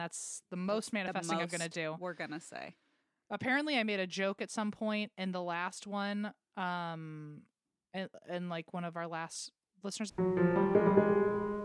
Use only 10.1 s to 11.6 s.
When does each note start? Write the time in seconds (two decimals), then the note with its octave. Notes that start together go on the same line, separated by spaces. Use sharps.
10.18 F#3
10.37 F3
10.56 G3
10.75 G#3
10.86 G3
10.97 G#3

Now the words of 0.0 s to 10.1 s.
that's the most The manifesting I'm going to do. We're gonna say. apparently i made a joke at some point in the last one um in, in like one of our last listeners